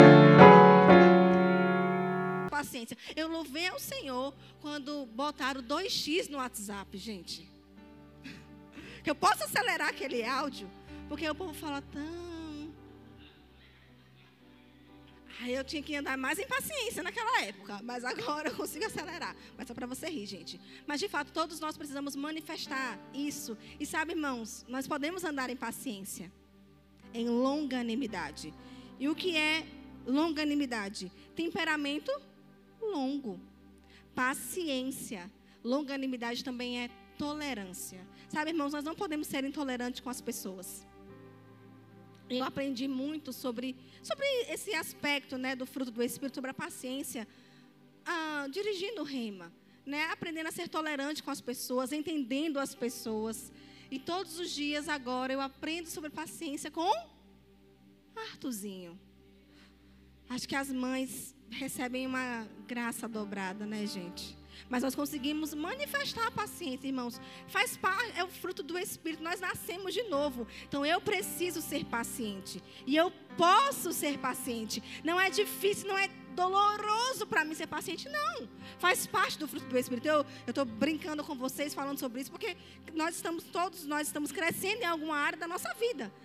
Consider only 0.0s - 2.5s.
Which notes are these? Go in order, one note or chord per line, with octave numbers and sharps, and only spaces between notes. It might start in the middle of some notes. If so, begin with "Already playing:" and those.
Already playing: D3 F3 A3 C#4 F4
F#3 C#4 G#4 B4
F#3 C#4 F4